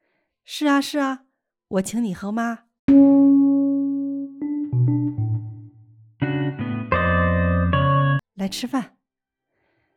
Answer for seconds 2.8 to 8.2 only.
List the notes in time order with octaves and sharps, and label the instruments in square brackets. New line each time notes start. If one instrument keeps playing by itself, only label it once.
[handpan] C#4
[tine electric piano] D4
B2
D4
A2
[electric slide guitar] C#3 D4 F#4
A2 B3
[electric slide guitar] F2 B3 [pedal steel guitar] C5 D5 D#5
[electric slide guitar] C#3 B3 D5 [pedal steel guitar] C#5